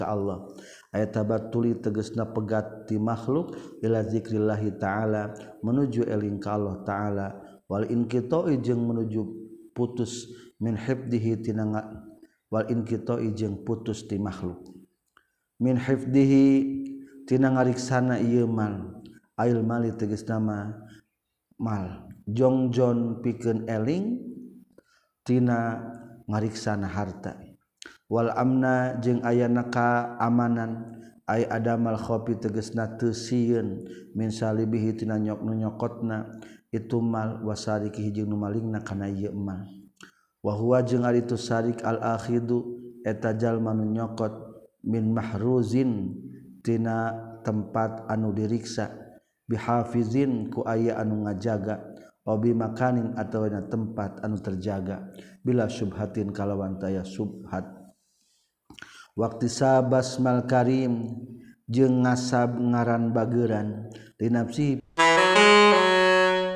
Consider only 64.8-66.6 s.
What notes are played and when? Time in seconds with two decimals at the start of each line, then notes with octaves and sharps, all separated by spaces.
64.98 E3
65.17 F#3
65.35 G#3
65.72 F#3